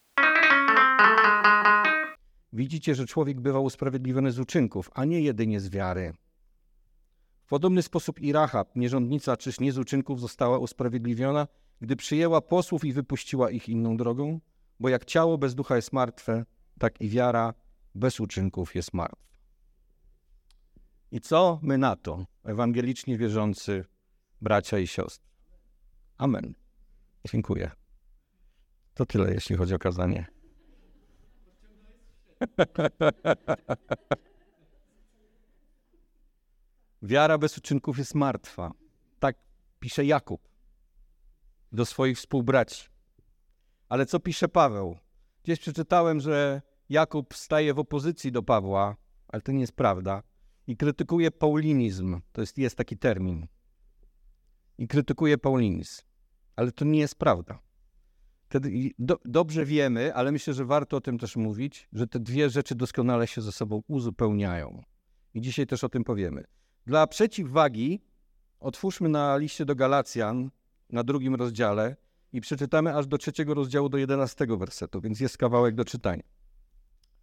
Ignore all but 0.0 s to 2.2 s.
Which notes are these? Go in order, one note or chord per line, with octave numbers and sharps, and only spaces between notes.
C#4
D#4
E4
D#4
C#4
A3
C4
G#3
A3
A3
G#3
G#3
G#3
D#4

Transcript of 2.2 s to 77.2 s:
Widzicie, że człowiek bywa usprawiedliwiony z uczynków, a nie jedynie z wiary. W podobny sposób i Rahab, nierządnica, czyż nie z uczynków została usprawiedliwiona, gdy przyjęła posłów i wypuściła ich inną drogą? Bo jak ciało bez ducha jest martwe, tak i wiara bez uczynków jest martwa. I co my na to, ewangelicznie wierzący bracia i siostry? Amen. Dziękuję. To tyle, jeśli chodzi o kazanie. Wiara bez uczynków jest martwa. Tak pisze Jakub do swoich współbraci. Ale co pisze Paweł? Gdzieś przeczytałem, że Jakub staje w opozycji do Pawła, ale to nie jest prawda, i krytykuje paulinizm. To jest, jest taki termin. I krytykuje paulinizm. Ale to nie jest prawda. Do, dobrze wiemy, ale myślę, że warto o tym też mówić, że te dwie rzeczy doskonale się ze sobą uzupełniają. I dzisiaj też o tym powiemy. Dla przeciwwagi otwórzmy na liście do Galacjan na drugim rozdziale i przeczytamy aż do trzeciego rozdziału do jedenastego wersetu, więc jest kawałek do czytania.